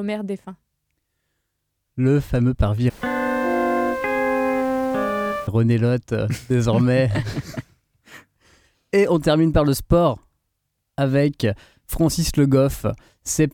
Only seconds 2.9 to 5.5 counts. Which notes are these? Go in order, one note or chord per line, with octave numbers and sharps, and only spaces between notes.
B3 D4 C5
F4
C4 G#4
G#3 D5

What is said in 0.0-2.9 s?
maire défunt. Le fameux parvis